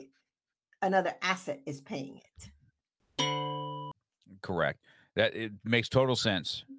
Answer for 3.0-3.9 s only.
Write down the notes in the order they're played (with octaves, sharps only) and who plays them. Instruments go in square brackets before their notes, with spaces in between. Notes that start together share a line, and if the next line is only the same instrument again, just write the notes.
[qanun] D3 C5 C#6 [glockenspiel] B5 F#7 G7